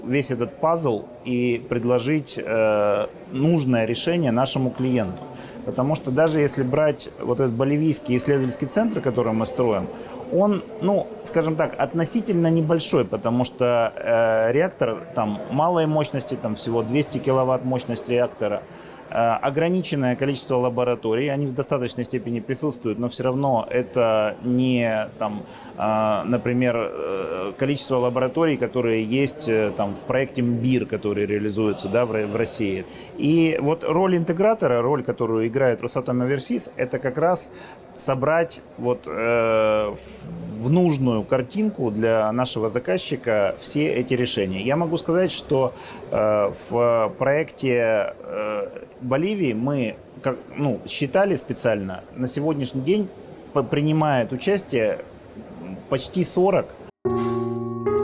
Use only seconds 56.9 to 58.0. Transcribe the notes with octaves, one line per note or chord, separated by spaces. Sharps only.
A#2 F#4
G#4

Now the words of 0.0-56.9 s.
весь этот пазл и предложить э, нужное решение нашему клиенту. Потому что даже если брать вот этот боливийский исследовательский центр, который мы строим, он, ну, скажем так, относительно небольшой, потому что э, реактор там малой мощности, там всего 200 киловатт мощность реактора– Э, ограниченное количество лабораторий, они в достаточной степени присутствуют, но все равно это не, там, э, например, э, количество лабораторий, которые есть там, в проекте МБИР, который реализуется да, в России. И вот роль интегратора, роль, которую играет Росатом Оверсис, это как раз собрать вот, э, в нужную картинку для нашего заказчика все эти решения. Я могу сказать, что э, в проекте э, Боливии мы как, ну, считали специально, на сегодняшний день принимает участие почти 40